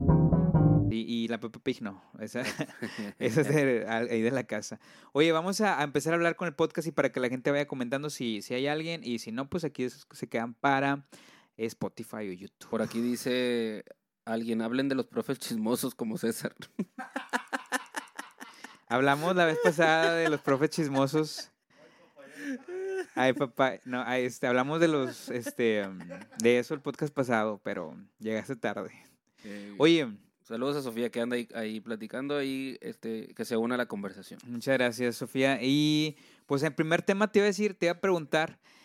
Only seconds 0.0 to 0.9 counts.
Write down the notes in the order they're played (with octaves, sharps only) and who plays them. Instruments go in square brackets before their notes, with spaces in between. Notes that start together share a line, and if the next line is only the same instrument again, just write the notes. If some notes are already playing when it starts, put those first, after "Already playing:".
Already playing: [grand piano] E1 E2 C#3
[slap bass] D#3 F3
E3 F#3
[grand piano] A1 G2 D3 [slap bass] D#3 F3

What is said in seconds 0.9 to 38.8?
y la Pepe Pig no. Esa, esa es de, ahí de la casa. Oye, vamos a, empezar a hablar con el podcast y para que la gente vaya comentando si, si hay alguien. Y si no, pues aquí se quedan para Spotify o YouTube. Por aquí dice alguien, hablen de los profes chismosos como César. Hablamos la vez pasada de los profes chismosos. Ay, papá, no, este, hablamos de los, este, de eso el podcast pasado, pero llegaste tarde. Oye. Saludos a Sofía que anda ahí, platicando y este, que se una a la conversación. Muchas gracias, Sofía. Y pues en primer tema te iba a decir, te iba a preguntar,